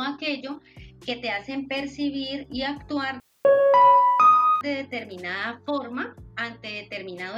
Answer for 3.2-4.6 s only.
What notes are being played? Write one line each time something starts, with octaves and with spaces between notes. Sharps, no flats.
C#5
B5
D#6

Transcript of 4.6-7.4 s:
de determinada forma ante determinado